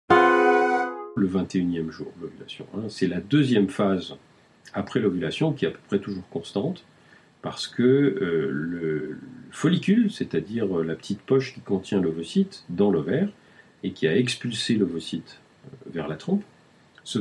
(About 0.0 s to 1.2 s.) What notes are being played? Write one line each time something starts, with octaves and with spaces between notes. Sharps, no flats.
C4 F4 G#4 B4 F#5